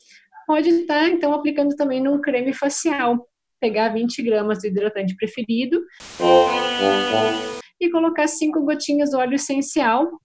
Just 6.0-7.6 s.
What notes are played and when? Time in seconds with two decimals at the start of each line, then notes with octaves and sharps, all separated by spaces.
6.20 F2 C4
6.49 B3
6.80 G2
7.10 A2